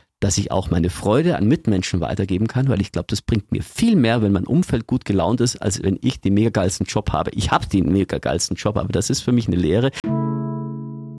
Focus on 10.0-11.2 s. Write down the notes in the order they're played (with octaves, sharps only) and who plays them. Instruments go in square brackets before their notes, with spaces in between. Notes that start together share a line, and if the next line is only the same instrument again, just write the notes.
[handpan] C#3 A3 E4